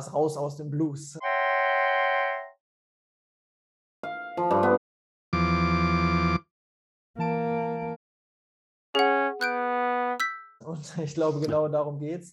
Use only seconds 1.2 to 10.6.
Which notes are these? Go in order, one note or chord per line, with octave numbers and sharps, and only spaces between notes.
C#5 E5 F#5 G5 A#5 C6
F5
F3
G2
B3
E2 F3 D6
E3 A#3 A5 D7
C#4 G#4 F#5
B3 F#6 G6 D7
E6 G6 B6